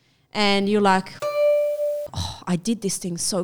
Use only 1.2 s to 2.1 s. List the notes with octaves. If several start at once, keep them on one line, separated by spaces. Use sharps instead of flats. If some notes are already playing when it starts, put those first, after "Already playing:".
D5